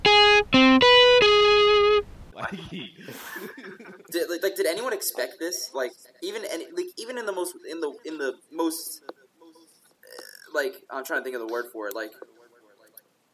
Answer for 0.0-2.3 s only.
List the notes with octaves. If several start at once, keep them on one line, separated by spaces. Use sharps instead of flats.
G#4
C4
B4
G#4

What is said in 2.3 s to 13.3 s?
Like, Did, like, like, did anyone expect this? Like, even any, like, even in the most, in the, in the most, uh, like, I'm trying to think of the word for it. Like,